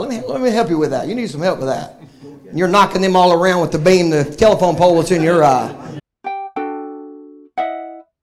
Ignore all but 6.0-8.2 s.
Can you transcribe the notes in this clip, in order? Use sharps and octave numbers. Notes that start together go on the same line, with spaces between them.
G4 G5
D4 F#4 A4 G5
E4 D#5 E5 F#5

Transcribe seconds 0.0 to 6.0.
Let me let me help you with that. You need some help with that. You're knocking them all around with the beam, the telephone pole that's in your eye.